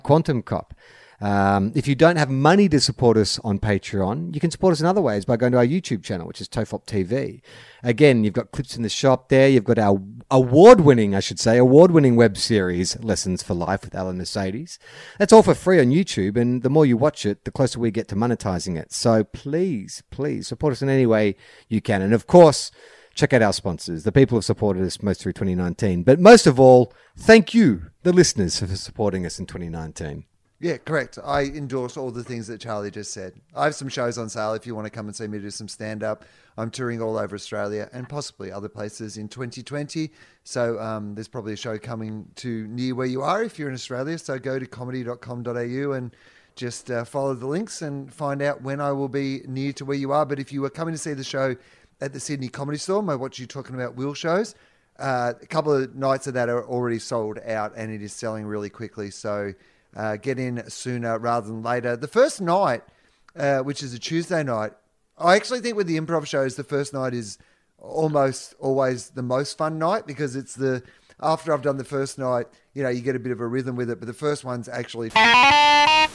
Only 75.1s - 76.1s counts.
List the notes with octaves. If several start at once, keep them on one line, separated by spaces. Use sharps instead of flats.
A3
A#3
B3
C#4
D4
D#4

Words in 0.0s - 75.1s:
Quantum Cop. Um, if you don't have money to support us on Patreon, you can support us in other ways by going to our YouTube channel, which is Tofop TV. Again, you've got clips in the shop there. You've got our award-winning, I should say, award-winning web series, Lessons for Life with Alan Mercedes. That's all for free on YouTube, and the more you watch it, the closer we get to monetizing it. So please, please support us in any way you can. And of course, check out our sponsors, the people who have supported us most through 2019. But most of all, thank you, the listeners, for supporting us in 2019. Yeah, correct. I endorse all the things that Charlie just said. I have some shows on sale if you want to come and see me do some stand up. I'm touring all over Australia and possibly other places in 2020. So um, there's probably a show coming to near where you are if you're in Australia. So go to comedy.com.au and just uh, follow the links and find out when I will be near to where you are. But if you were coming to see the show at the Sydney Comedy Store, my What You Talking About Will shows, uh, a couple of nights of that are already sold out and it is selling really quickly. So uh, get in sooner rather than later. The first night, uh, which is a Tuesday night, I actually think with the improv shows, the first night is almost always the most fun night because it's the after I've done the first night, you know, you get a bit of a rhythm with it, but the first one's actually